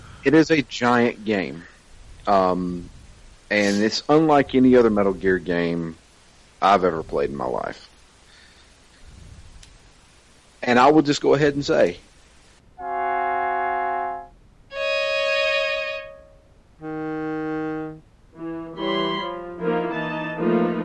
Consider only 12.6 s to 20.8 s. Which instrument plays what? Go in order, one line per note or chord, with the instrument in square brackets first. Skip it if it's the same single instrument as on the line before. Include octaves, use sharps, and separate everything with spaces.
[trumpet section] C4 F#4 F5 G#5
[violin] C#5 D#5
[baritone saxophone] D#3
[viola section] E3
E3 G3 C#5 B5 C6
F3
F3 A#3 D#4 E4 A#4
E3 D#4 A5
F3 A3 A#3 D#4 B4